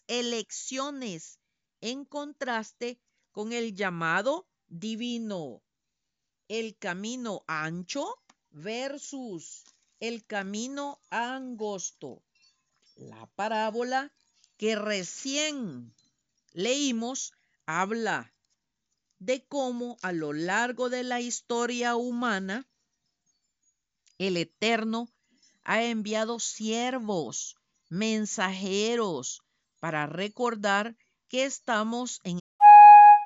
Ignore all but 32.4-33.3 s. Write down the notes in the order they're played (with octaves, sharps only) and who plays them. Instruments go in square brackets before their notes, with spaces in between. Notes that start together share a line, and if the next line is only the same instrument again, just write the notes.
[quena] G#5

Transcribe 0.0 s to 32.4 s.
elecciones en contraste con el llamado divino. El camino ancho versus el camino angosto. La parábola que recién leímos habla de cómo a lo largo de la historia humana el Eterno ha enviado siervos, mensajeros, para recordar que estamos en